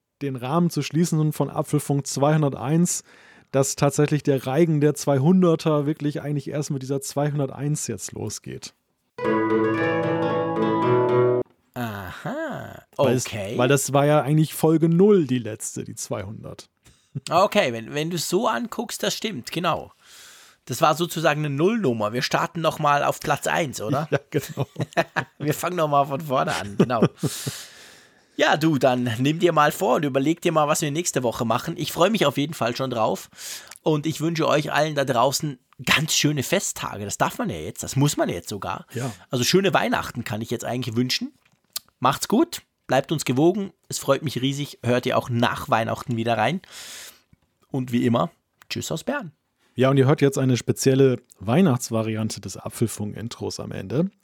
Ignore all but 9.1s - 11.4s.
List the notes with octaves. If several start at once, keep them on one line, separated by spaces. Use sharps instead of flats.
B4
A2 C#5
A2
C#5
E3 D5
C#5
E3 D4
C#4
E3
A2
E4
B2 D4
B2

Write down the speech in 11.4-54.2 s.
Aha, okay. Weil, weil das war ja eigentlich Folge 0, die letzte, die 200. Okay, wenn, wenn du es so anguckst, das stimmt, genau. Das war sozusagen eine Nullnummer. Wir starten nochmal auf Platz 1, oder? Ja, genau. Wir fangen nochmal von vorne an, genau. Ja, du, dann nimm dir mal vor und überleg dir mal, was wir nächste Woche machen. Ich freue mich auf jeden Fall schon drauf. Und ich wünsche euch allen da draußen ganz schöne Festtage. Das darf man ja jetzt, das muss man jetzt sogar. Ja. Also schöne Weihnachten kann ich jetzt eigentlich wünschen. Macht's gut, bleibt uns gewogen. Es freut mich riesig. Hört ihr auch nach Weihnachten wieder rein. Und wie immer, tschüss aus Bern. Ja, und ihr hört jetzt eine spezielle Weihnachtsvariante des Apfelfunk-Intros am Ende.